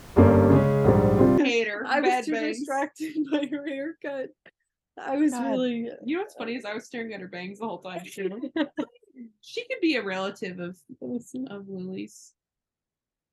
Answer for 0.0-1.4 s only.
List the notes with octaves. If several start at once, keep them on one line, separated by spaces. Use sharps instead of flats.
G1 G2 G3 A#3 C#4
C#3 G#3 C#4
A#1 G#2 G3
C3 G3 C4 F4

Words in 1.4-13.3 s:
I hate her. I was too distracted by her haircut. I was God. really You know what's funny is I was staring at her bangs the whole time too. she could be a relative of of Lili's.